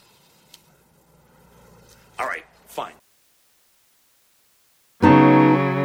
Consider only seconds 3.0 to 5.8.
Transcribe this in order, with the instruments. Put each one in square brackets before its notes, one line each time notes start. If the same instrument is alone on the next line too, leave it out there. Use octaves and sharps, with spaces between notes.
[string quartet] C#3 F#3 [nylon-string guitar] B3 D#4 A5